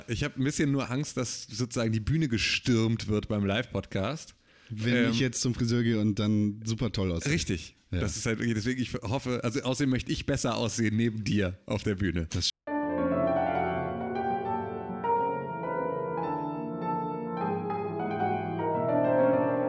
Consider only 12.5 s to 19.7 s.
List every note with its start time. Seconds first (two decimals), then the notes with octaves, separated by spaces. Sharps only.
12.67 A3 D4 D5
12.82 F2
12.89 C5
12.96 F3 C#4 C#5
13.11 C3 E4 E5
13.26 A3 G5
13.36 F#5
13.41 F2 F5
13.55 F3 F#4 F#5
13.71 C3
13.86 A#2
14.00 A#2 F#4 F#5
14.15 A3 G4 G5
14.30 F#3 G4 G5
14.45 A#2 A4 A5
14.60 A#2
14.74 A3
14.89 F#3
15.04 C4 A#4 A#5
15.19 C#3
15.34 A3
15.49 E3
15.63 C4 B4 B5
15.78 C#3
15.92 A3
16.08 E3
16.17 G#5
16.23 D3 A4 A5
16.38 D3
16.53 A#3
16.67 F3
16.82 D3 A4 A5
16.97 D3
17.11 A#3
17.27 F3
17.37 G5
17.41 G#2 G#4 G#5
17.55 G#2
17.70 G3 G#4 G#5
17.85 E3
17.99 G#2 F#5
18.11 G#2 G5
18.20 F#4 F#5
18.29 G3
18.45 E3
18.59 D#4 A#4 A#5
18.74 B2 E4 E5
18.88 C4 D4 D5
19.03 G3 C4 C5
19.18 C#4 D#4 C#5
19.33 B2 D4 D5
19.48 C4 C5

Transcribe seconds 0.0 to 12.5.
ich habe ein bisschen nur Angst, dass sozusagen die Bühne gestürmt wird beim Live-Podcast. Wenn Ähm, ich jetzt zum Friseur gehe und dann super toll aussehe. Richtig. Ja. Das ist halt deswegen ich hoffe, also außerdem möchte ich besser aussehen neben dir auf der Bühne. Das